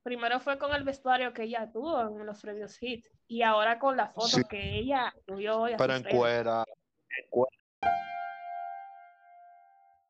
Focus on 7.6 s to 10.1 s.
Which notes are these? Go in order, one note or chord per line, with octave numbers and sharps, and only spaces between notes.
F5 G5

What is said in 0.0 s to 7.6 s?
primero fue con el vestuario que ella tuvo en los previos hits y ahora con la foto Sí. que ella subió hoy Pero en cuera, en cuera.